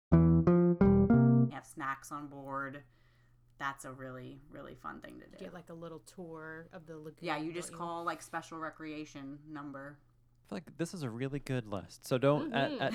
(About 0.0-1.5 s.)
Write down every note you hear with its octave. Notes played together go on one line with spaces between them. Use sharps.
E2 E3
F3
E1 C#2 G3
C3 A#3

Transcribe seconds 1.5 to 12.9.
have snacks on board that's a really really fun thing to do Get like a little tour of the lagoon. yeah you just call like special recreation number I feel like this is a really good list. So don't at, at